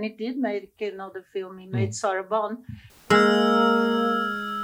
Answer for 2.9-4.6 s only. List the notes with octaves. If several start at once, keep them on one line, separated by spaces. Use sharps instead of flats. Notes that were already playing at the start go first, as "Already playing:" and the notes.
G#3 A#3 E6 F6 G#6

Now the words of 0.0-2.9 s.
he did make another film. He made Saraband,